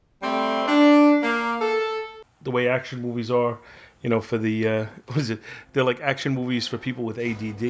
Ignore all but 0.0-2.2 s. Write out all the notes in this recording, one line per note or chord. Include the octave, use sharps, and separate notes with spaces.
G3 A3 C4
D4
A#3
A4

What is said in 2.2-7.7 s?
the way action movies are, you know, for the uh, what is it? They're like action movies for people with ADD